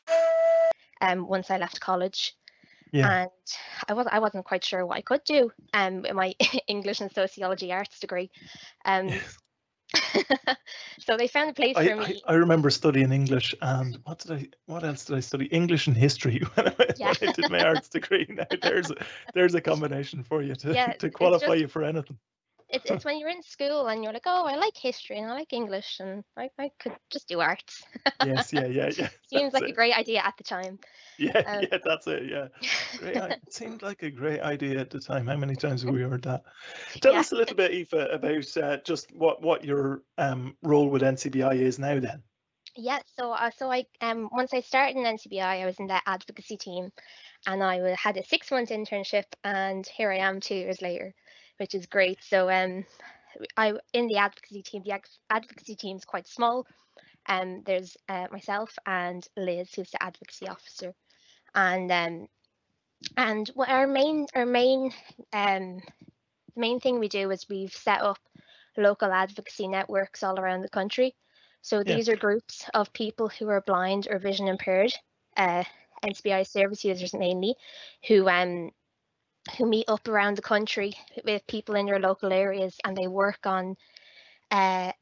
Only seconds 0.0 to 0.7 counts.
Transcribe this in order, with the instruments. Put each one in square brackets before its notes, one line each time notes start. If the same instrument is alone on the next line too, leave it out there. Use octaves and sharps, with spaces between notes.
[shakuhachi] E5